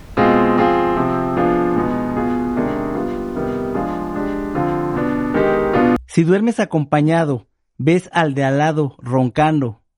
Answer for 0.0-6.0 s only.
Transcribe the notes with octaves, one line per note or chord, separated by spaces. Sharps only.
B2 G#3 C4 F4 G#4
F3 C4 F4 G#4
C3 F3 C4
F3 B3 D4 F4 G#4
B2 G#3 B3 D#4 G#4
B2 B3 F4 G#4
C3 D#3 G#3 D4 G#4
G3 B3 F4
C3 D#3 G3 B3
F3 G#3 D4 F4 G#4
G#3 D4 G4
D3 F3 C4 F4
B2 B3 D4
D#3 G#3 B3 D#4 G4
B2 B3 D4 F4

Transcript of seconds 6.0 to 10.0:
Si duermes acompañado, ves al de al lado roncando,